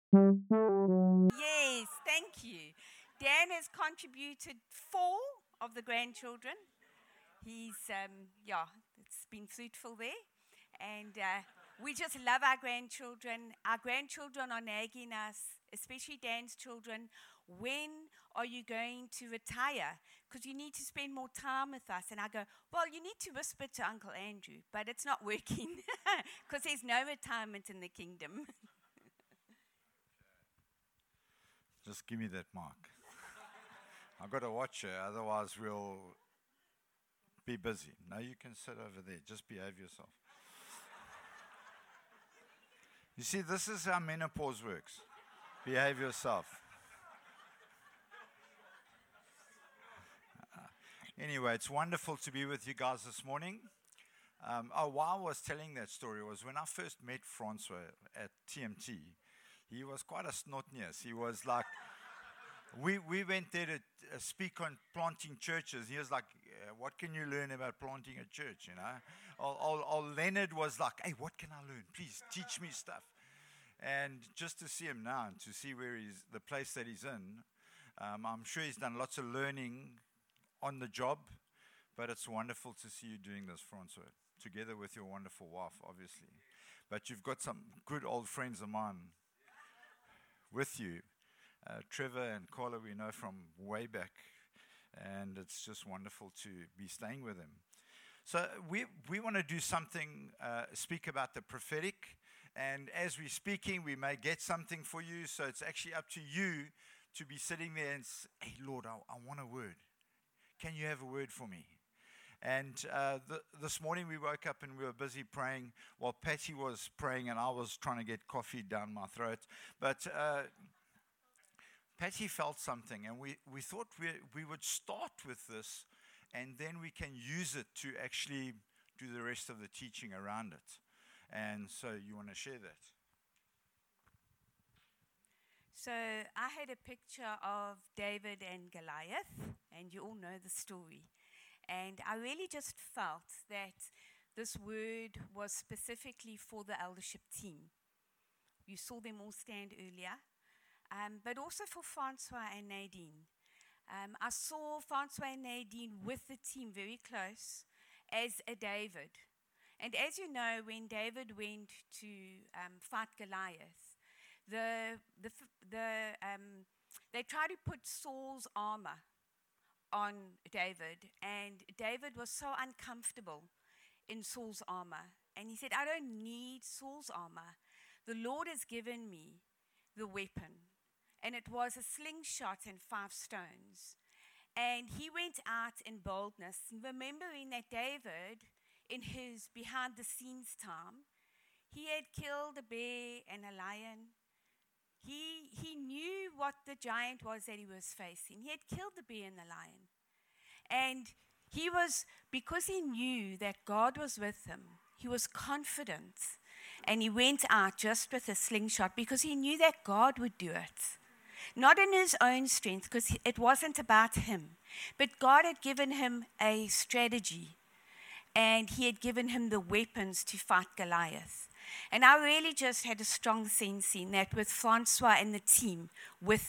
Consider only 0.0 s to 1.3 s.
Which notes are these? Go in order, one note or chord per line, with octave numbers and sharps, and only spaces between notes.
G3
A3
G3
F#3